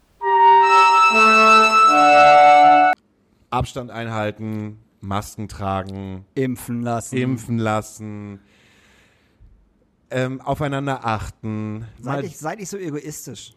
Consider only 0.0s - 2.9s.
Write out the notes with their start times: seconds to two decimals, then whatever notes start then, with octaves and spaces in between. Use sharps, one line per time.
0.23 G4 A#5
0.65 E6
1.12 A3
1.88 D4 E5 F#5